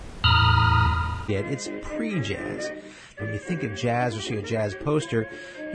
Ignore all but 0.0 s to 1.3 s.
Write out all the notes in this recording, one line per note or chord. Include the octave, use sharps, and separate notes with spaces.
E2 A2 A#5 B5 D#6 F6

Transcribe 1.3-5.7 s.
yet. It's pre-jazz. When you think of jazz or see a jazz poster, you,